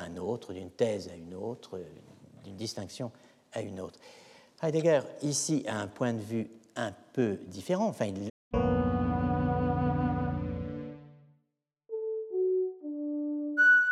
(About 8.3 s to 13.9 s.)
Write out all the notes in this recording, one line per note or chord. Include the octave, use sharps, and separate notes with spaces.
B1 F2 G#2 D3 A#3 B3 B4 C#5
A4
F#4
D4
F#6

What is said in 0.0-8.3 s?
un autre, d'une thèse à une autre, d'une distinction à une autre. Heidegger, ici, a un point de vue peu différent, enfin il